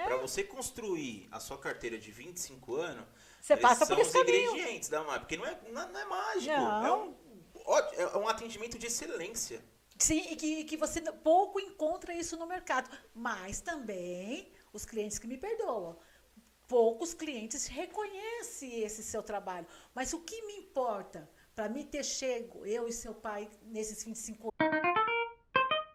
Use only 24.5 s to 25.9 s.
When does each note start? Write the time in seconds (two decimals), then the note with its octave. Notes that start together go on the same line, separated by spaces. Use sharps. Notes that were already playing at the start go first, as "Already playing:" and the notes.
24.60 D#4
24.72 D#4
24.84 F4
24.96 A4
25.08 A#4
25.56 C5
25.71 D#5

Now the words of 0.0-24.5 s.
Para você construir a sua carteira de 25 anos, Você passa são por esse os caminho. ingredientes da mágica. Porque não é, não, não é mágico. Não. É, um, é um atendimento de excelência. Sim, e que, que você pouco encontra isso no mercado. Mas também os clientes que me perdoam. Poucos clientes reconhecem esse seu trabalho. Mas o que me importa para mim ter chego, eu e seu pai, nesses 25